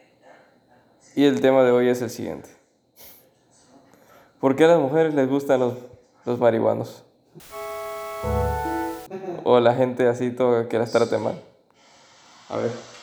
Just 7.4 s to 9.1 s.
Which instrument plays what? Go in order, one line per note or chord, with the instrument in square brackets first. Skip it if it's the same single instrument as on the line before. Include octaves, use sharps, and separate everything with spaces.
[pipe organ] G#4 E5 C#6
[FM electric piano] D2 G#2 B4 [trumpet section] A4 F#5
[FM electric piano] E4 [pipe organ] B4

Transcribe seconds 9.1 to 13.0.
O la gente así todo que las trate mal. A ver,